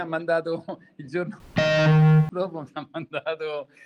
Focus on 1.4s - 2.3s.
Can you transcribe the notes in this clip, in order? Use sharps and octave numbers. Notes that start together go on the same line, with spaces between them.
D#3 D#5